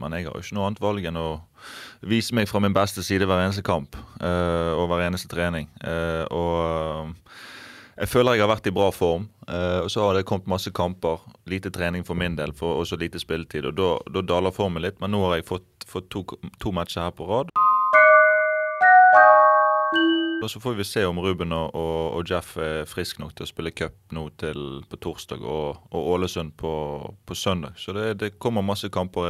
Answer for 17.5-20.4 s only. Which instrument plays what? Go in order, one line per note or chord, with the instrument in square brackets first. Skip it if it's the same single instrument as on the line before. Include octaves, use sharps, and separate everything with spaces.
[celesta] C6 D#6
D#5 D6 F#6 C7 C#7
F#5 F#6 A#6
D#5 G#5 C#6 D#6 G6
E4 G6 F#7